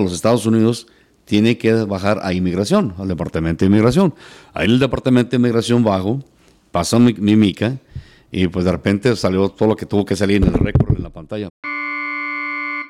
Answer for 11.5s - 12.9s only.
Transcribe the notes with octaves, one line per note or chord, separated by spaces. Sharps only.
D4 C6 C#6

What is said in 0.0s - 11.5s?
los Estados Unidos, tiene que bajar a inmigración, al departamento de inmigración. Ahí en el departamento de inmigración bajo, pasó mi, mica y pues de repente salió todo lo que tuvo que salir en el récord, en la pantalla,